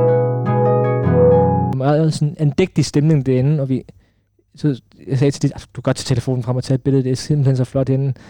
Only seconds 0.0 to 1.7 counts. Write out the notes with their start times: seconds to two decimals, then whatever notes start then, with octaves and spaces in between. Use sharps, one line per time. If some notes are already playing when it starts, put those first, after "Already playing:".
Already playing: B2 G#3 C#4 E4
0.08 F#4
0.46 B2 G#3 C#4 G#4
0.65 D#5
0.84 C#5
1.03 F#2 E3 B3 C#5
1.31 G#5